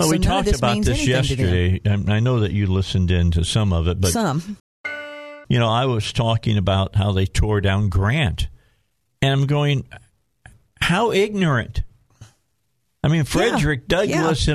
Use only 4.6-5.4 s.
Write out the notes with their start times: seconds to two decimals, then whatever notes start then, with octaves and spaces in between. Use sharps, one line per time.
4.85 D4 F#6 C7